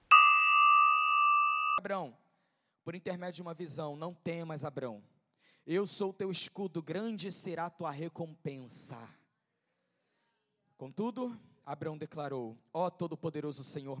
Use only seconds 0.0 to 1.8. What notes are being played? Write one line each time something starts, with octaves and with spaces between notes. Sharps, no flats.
D6 D#6 E7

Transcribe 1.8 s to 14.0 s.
Abrão, por intermédio de uma visão: Não temas, Abrão eu sou teu escudo, grande será tua recompensa. Contudo, Abraão declarou: Ó oh, Todo-Poderoso Senhor